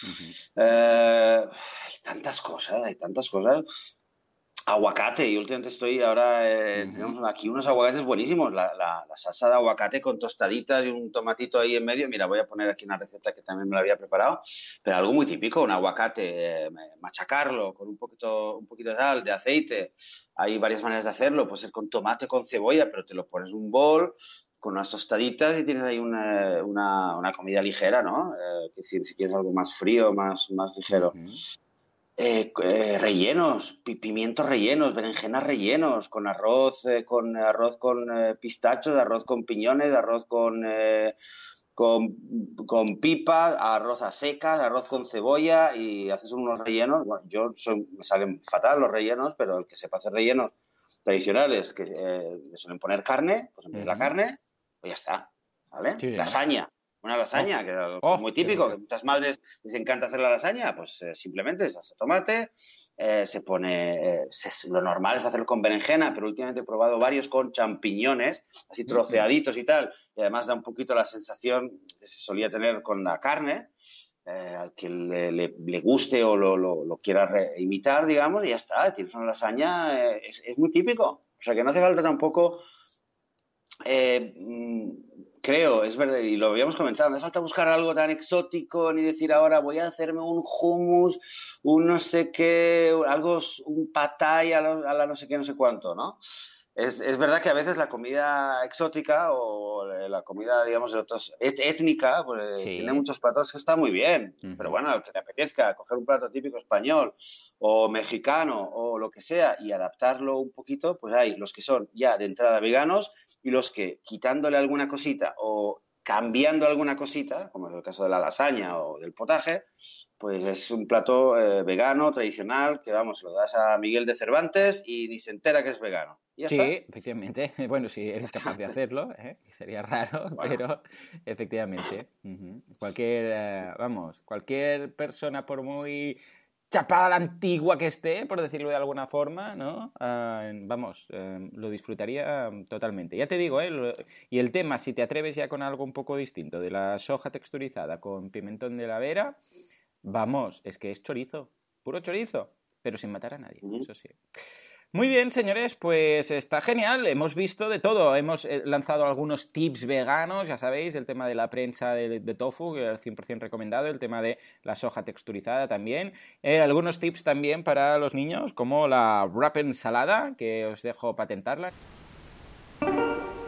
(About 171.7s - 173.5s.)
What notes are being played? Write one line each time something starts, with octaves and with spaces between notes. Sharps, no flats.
D4
G4
F#4
A#4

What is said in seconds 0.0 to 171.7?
Eh, hay tantas cosas, hay tantas cosas. Aguacate, y últimamente estoy ahora, eh, tenemos aquí unos aguacates buenísimos, la, la, salsa de aguacate con tostaditas y un tomatito ahí en medio. Mira, voy a poner aquí una receta que también me la había preparado, pero algo muy típico, un aguacate, eh, machacarlo con un poquito, un poquito de sal, de aceite. Hay varias maneras de hacerlo, puede ser con tomate, con cebolla, pero te lo pones un bol, con unas tostaditas y tienes ahí una, una, comida ligera, ¿no? Eh, si, quieres algo más frío, más, más ligero. Eh, eh, rellenos, pimientos rellenos, berenjenas rellenos, con arroz, con arroz con pistachos, arroz con piñones, arroz con, con, con pipas, arroz a secas, arroz con cebolla y haces unos rellenos. Bueno, yo me salen fatal los rellenos, pero el que sepa hacer rellenos tradicionales que le suelen poner carne, pues en vez de la carne, pues ya está, ¿vale? lasaña, una lasaña, que es oh, muy típico, que muchas madres les encanta hacer la lasaña, pues eh, simplemente se hace tomate, eh, se pone, eh, lo normal es hacerlo con berenjena, pero últimamente he probado varios con champiñones, así troceaditos y tal, y además da un poquito la sensación que se solía tener con la carne, al que le, guste o lo, quiera imitar, digamos, y ya está, tienes una lasaña, es, es muy típico. O sea que no hace falta tampoco eh, mm, creo, es verdad, y lo habíamos comentado, no hace falta buscar algo tan exótico ni decir ahora voy a hacerme un hummus, un no sé qué, algo, un patay a, la no sé qué, no sé cuánto, ¿no? Es, es, verdad que a veces la comida exótica o la comida, digamos, de otros, étnica, pues tiene muchos platos que está muy bien. Pero bueno, al que te apetezca coger un plato típico español o mexicano o lo que sea y adaptarlo un poquito, pues hay los que son ya de entrada veganos y los que quitándole alguna cosita o cambiando alguna cosita, como es el caso de la lasaña o del potaje, pues es un plato eh, vegano, tradicional, que vamos, lo das a Miguel de Cervantes y ni se entera que es vegano. sí, efectivamente. Bueno, si eres capaz de hacerlo, ¿eh? sería raro, pero efectivamente. Cualquier, eh, vamos, cualquier persona, por muy chapada la antigua que esté, por decirlo de alguna forma, ¿no? Ah, vamos, eh, lo disfrutaría totalmente. Ya te digo, ¿eh? Y el tema, si te atreves ya con algo un poco distinto, de la soja texturizada con pimentón de la vera, vamos, es que es chorizo, puro chorizo, pero sin matar a nadie, eso sí. Muy bien, señores, pues está genial. Hemos visto de todo. Hemos eh, lanzado algunos tips veganos, ya sabéis, el tema de la prensa de, tofu, que es 100% recomendado, el tema de la soja texturizada también. Eh, algunos tips también para los niños, como la wrap ensalada, que os dejo patentarla,